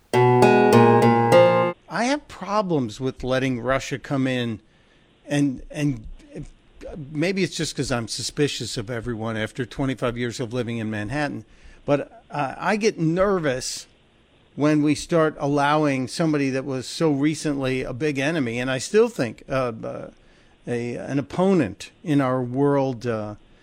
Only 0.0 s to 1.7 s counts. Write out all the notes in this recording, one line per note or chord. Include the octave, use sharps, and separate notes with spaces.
B2
G#3
A#2
A#2
F3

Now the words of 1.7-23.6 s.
I have problems with letting Russia come in and and maybe it's just because I'm suspicious of everyone after 25 years of living in Manhattan, but uh, I get nervous when we start allowing somebody that was so recently a big enemy, and I still think uh, uh, a an opponent in our world uh,